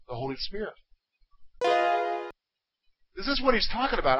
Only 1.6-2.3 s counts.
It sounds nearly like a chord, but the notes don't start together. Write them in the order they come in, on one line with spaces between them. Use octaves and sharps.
B4 F4 G#4 D#5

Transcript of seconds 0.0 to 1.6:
The Holy Spirit.